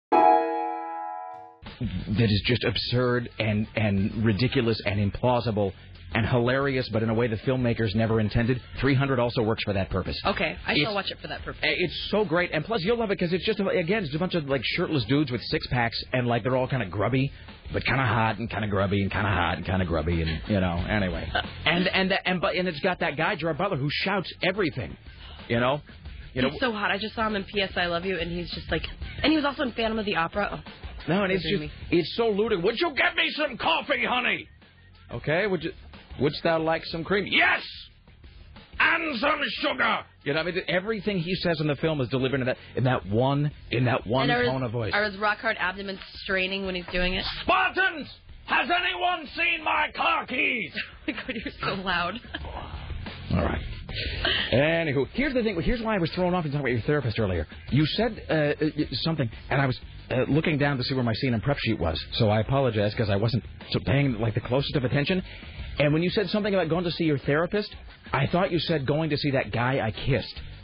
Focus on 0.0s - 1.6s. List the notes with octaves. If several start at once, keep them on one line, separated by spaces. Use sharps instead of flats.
E4 A#4 F#5 G#5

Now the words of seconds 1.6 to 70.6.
that is just absurd and and ridiculous and implausible and hilarious, but in a way the filmmakers never intended, 300 also works for that purpose. Okay, I shall watch it for that purpose. It's so great, and plus you'll love it because it's just a, again it's a bunch of like shirtless dudes with six packs, and like they're all kind of grubby, but kind of hot and kind of grubby and kind of hot and kind of grubby, and you know anyway. And and the, and but and it's got that guy Gerard Butler who shouts everything, you know, you know. he's so hot. I just saw him in P.S. I Love You, and he's just like, and he was also in Phantom of the Opera. Oh, no, and it's just me. it's so ludicrous. Would you get me some coffee, honey? Okay, would you? Wouldst thou like some cream? Yes, and some sugar. You know, I mean, everything he says in the film is delivered in that in that one in that one and are his, tone of voice. Are his rock hard abdomen straining when he's doing it? Spartans, has anyone seen my car keys? oh my god, you're so loud. All right. Anywho, here's the thing. Here's why I was thrown off in talking about your therapist earlier. You said uh, uh, something, and I was uh, looking down to see where my scene and prep sheet was. So I apologize because I wasn't so paying like the closest of attention. And when you said something about going to see your therapist, I thought you said going to see that guy I kissed.